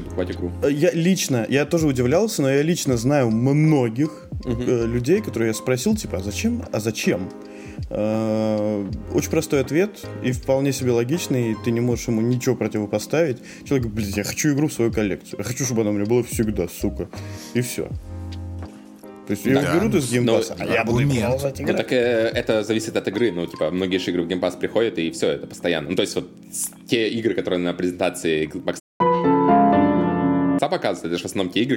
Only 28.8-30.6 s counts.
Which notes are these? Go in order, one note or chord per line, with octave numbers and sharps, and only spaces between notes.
F3 B4 B5
C#3 A4 A5
G#3 F4 F5
F#2 D4 D5
F3
C#3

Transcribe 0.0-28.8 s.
покупать игру? Я лично, я тоже удивлялся, но я лично знаю многих э, людей, которые я спросил, типа, а зачем? А зачем? Э, Очень простой ответ и вполне себе логичный, и ты не можешь ему ничего противопоставить. Человек говорит, блядь, я хочу игру в свою коллекцию. Я хочу, чтобы она у меня была всегда, сука. И все. То есть ее Да. берут из Game Pass а, Ну, а я буду продолжать Ну, играть. так э, это зависит от игры. Ну, типа, многие же игры в Game Pass приходят, и все, это постоянно. Ну, то есть, вот те игры, которые на презентации Xbox